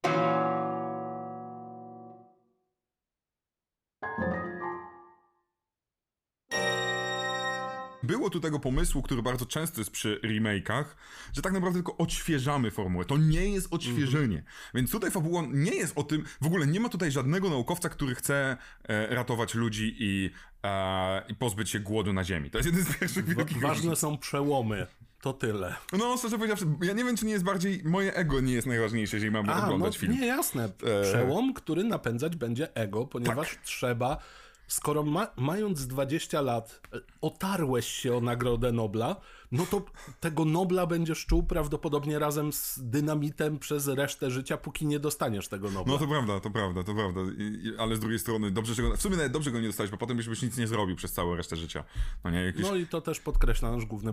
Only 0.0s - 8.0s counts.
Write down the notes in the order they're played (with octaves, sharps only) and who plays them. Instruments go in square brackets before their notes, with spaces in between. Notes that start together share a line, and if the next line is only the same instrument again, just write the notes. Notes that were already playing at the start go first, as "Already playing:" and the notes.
[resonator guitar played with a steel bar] A#2 E3 F#3 C#4 F4 F#4
[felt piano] A4 F#5 G#5 A#5 C6 G#6
F2 G#2 F#3 C5 A6
D#6 A#6
F4
G#5 A5 C6 D6
[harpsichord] B1 D4 A#4 [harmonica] C4 [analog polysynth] A#6